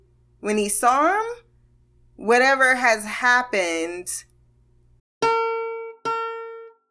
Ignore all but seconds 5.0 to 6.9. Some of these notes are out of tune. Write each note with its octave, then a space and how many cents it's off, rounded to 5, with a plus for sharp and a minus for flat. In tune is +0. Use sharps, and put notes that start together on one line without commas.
A#4 -40
A#4 -40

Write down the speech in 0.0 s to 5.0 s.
when he saw him, whatever has happened,